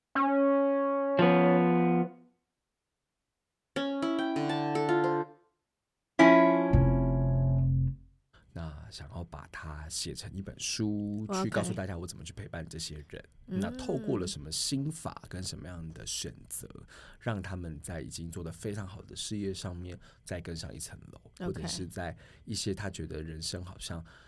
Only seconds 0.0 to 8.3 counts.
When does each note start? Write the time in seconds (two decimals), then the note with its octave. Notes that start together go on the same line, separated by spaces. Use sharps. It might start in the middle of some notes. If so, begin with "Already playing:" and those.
0.15 C#4
1.19 F3 B3
3.76 C#4
4.02 E4
4.19 G5
4.36 D3
4.49 A5
4.75 A4
4.89 F4
5.04 C5
6.19 F3 C#4 E4
6.73 F1 C3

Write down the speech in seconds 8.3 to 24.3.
那想要把它写成一本书，去告诉大家我怎么去陪伴这些人。那透过了什么心法跟什么样的选择，让他们在已经做得非常好的事业上面再更上一层楼.或者是在一些他觉得人生好像